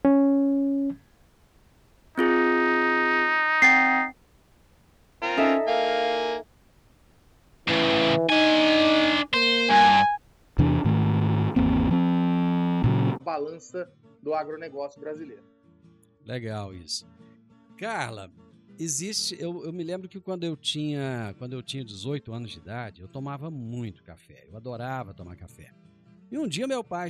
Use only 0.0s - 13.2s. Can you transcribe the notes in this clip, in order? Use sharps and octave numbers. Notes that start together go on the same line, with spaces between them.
C#4
C4 D#4 F4 G#4
C4 F#5 G5 A6 C7
C4 F4 A#4
C#4 D#4 A4 E5
A#3 F5 G#5
A2 C#3 E3
D4 D#4 G#5
A#3 C5
G2 G#5
E2 C3 E3 D4
G#2 D#3 A3
G#1 E2 A#3 C4
F3 C4
A#2 C#3 F#3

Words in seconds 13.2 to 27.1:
balança do agronegócio brasileiro. Legal isso. Carla, existe. Eu, eu me lembro que quando eu tinha quando eu tinha 18 anos de idade, eu tomava muito café. Eu adorava tomar café. E um dia meu pai